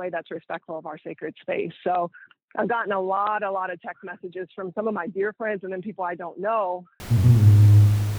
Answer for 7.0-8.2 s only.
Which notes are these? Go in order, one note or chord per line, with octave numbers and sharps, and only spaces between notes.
A#2
F#2
B2
A#2
G#2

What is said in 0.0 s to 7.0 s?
way that's respectful of our sacred space. So I've gotten a lot, a lot of text messages from some of my dear friends and then people I don't know